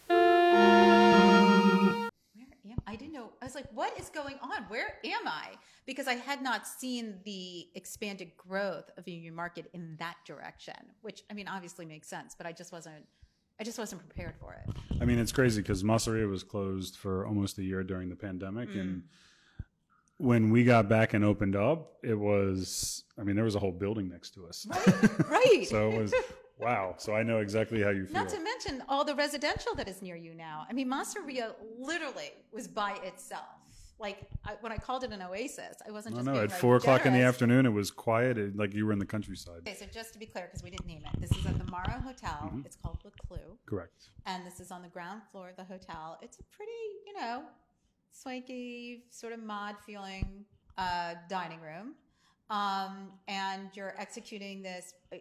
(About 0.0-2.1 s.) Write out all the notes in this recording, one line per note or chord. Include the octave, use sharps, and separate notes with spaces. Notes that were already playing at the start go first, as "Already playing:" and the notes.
F4 F#4 A4
G#3 F#4 A#4 A5
F#3 G3 D#6